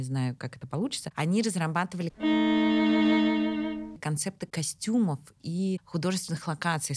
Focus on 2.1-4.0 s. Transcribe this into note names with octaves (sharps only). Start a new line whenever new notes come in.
A3 D#4